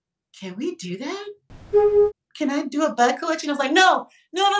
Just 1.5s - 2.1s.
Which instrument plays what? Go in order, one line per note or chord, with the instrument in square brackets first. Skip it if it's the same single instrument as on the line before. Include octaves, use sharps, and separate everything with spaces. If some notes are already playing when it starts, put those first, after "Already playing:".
[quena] G#4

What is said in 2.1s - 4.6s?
can I do a bud collection? I was like, no, no, no.